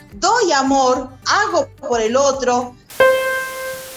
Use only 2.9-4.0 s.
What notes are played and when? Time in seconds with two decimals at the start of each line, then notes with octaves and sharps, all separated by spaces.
3.00 C5